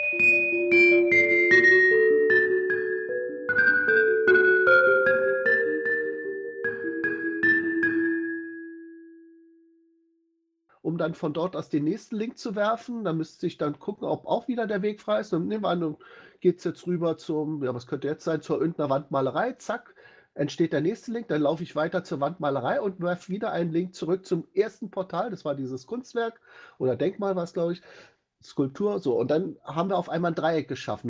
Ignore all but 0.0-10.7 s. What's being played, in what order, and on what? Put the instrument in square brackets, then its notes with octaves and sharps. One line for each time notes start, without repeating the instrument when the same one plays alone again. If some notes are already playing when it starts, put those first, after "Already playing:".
Already playing: [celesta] D5 D#7
F4
D#7
D5
F4
F4 D7
D5
A4 C7
F4
F#4 A#6
F#4
A4
D4
F#4 A6
F#4
A4 G#6
F#4
B4
D4
B4 F#6
G6
D4 F#6
A4 G6
F#4
F#4 F#6
F#4
C5 F6
G4
C5 G#6
G4
A#4 A6
D#4
A#4 A6
G4
G4
A#4
A#4 G#6
E4
G#4 G#6
E4
E4 A6
E4
E4 G#6